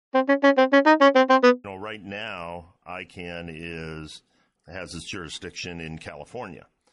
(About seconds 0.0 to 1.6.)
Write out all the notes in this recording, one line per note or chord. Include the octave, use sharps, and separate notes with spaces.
C4
C#4
C#4
C4
C#4
D#4
C#4
C4
C4
B3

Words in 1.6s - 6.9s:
know, right now, ICANN is has its jurisdiction in California.